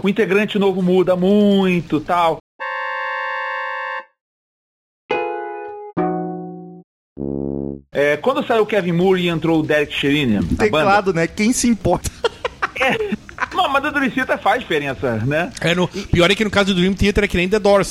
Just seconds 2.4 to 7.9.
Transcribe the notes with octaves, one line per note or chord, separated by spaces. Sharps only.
C5 C#5 A5 A#5
F4 G#4 A4 B4
F3 D#4 F#4
C#2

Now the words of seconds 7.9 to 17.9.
É, quando saiu o Kevin Moore e entrou o Derek Sherinian na banda. Teclado, né? Quem se importa? Não, mas a Doricita faz diferença, né? É, no, pior é que no caso do Dream Theater é que nem The Doors,